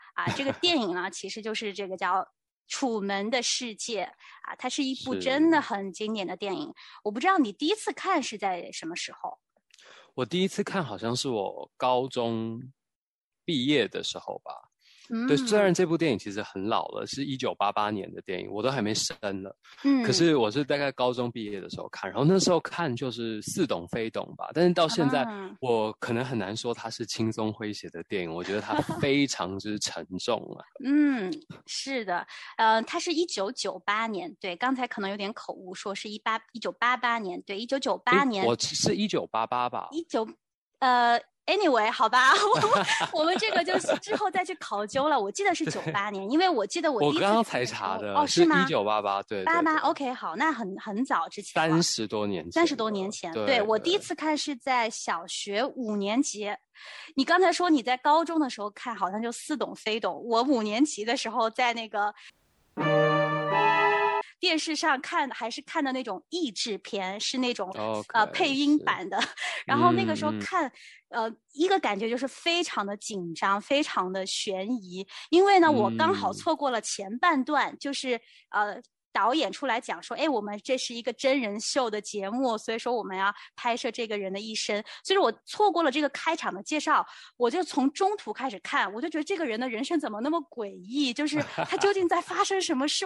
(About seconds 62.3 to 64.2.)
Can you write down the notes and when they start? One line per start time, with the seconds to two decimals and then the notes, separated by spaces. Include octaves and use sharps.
62.79 D#3 D5
63.51 G#4 E5 G#5 A5 B5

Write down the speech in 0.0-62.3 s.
啊，这个电影呢，其实就是这个叫。《楚门的世界》啊，它是一部真的很经典的电影。我不知道你第一次看是在什么时候？我第一次看好像是我高中毕业的时候吧。对，虽然这部电影其实很老了，是一九八八年的电影，我都还没生呢。嗯，可是我是大概高中毕业的时候看，然后那时候看就是似懂非懂吧。但是到现在，我可能很难说它是轻松诙谐的电影，我觉得它非常之沉重啊。嗯，是的，呃，它是一九九八年，对，刚才可能有点口误，说是一八一九八八年，对，一九九八年，我是一九八八吧，一九，呃。Anyway，好吧，我们 这个就之后再去考究了。我记得是九八年，因为我记得我我刚刚才查的哦，是吗？一九八八，对，八八，OK，好，那很很早之前，三十多年，三十多年前，对我第一次看是在小学五年级。你刚才说你在高中的时候看，好像就似懂非懂。我五年级的时候在那个